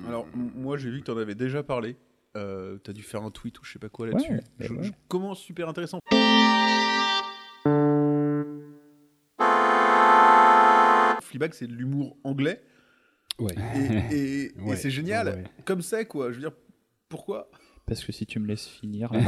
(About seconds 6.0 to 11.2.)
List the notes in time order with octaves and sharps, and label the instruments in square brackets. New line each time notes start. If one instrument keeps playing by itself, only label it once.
[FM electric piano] A3 C4 [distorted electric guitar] G4 [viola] D5 A#5
[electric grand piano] D3
[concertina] A3 B3 C4 F4 G#4 A4